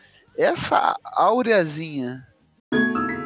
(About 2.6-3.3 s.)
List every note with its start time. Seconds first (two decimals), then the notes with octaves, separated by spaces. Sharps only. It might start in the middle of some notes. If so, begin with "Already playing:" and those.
2.72 B2 A3 G#6
2.95 E6
3.09 B6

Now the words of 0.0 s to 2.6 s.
essa aureazinha,